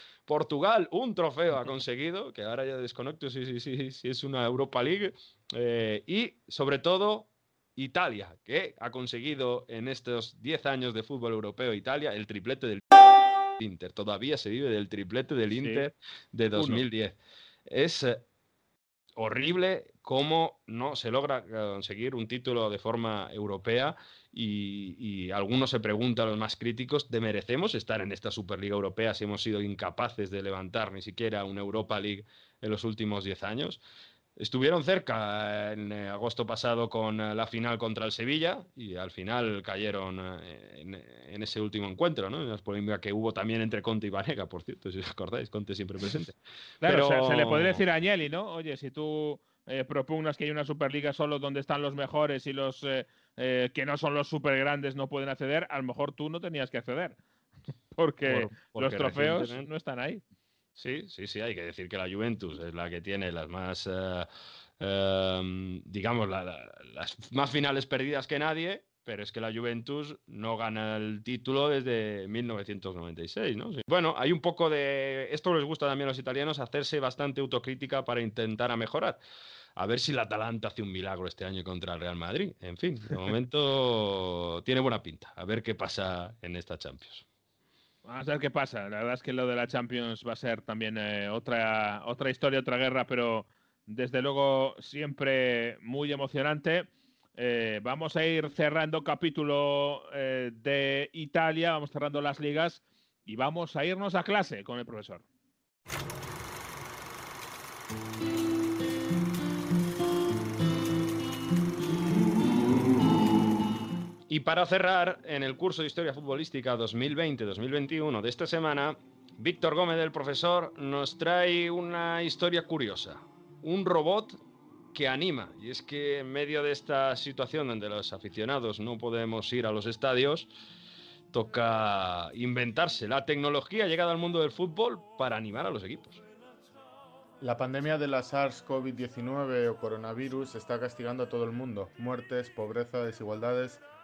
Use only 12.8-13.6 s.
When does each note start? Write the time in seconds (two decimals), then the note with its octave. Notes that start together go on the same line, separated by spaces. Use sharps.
12.92 G4